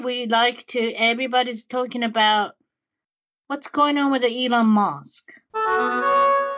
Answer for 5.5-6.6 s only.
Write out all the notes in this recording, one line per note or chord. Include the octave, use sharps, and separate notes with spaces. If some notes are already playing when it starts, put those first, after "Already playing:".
A4
F#4
B3
B3
C#5